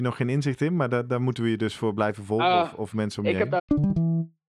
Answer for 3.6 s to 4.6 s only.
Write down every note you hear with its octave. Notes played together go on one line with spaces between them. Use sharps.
D4
D3
G3
D#3
E3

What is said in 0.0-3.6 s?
je nog geen inzicht in, maar daar, daar moeten we je dus voor blijven volgen Ah, of, of mensen om je Ik heb, heen.